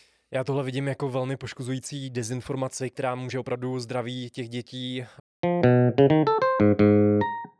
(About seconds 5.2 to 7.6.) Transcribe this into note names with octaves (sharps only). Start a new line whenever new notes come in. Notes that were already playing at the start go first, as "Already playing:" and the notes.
F3
B2
C#3
D#3
A4
C5
G#2
G#2
A#5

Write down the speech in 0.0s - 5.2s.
Já tohle vidím jako velmi poškozující dezinformaci, která může opravdu zdraví těch dětí